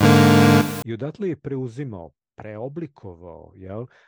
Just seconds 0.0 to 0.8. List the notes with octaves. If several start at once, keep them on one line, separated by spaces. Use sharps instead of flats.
G#2 D3 A#3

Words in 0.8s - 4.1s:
I odatle je preuzimao, preoblikovao, jel?